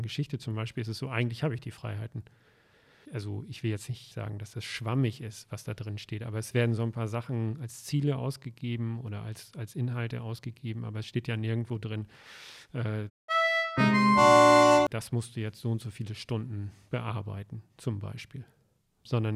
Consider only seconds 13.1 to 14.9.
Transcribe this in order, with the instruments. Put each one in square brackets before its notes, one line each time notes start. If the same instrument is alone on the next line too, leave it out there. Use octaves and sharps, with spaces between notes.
[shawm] E5
[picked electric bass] C3 G#3 [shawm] D#4
[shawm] C6
[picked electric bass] A#1 [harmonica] D4 F#4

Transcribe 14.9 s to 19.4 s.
das musst du jetzt so und so viele Stunden bearbeiten, zum Beispiel. Sondern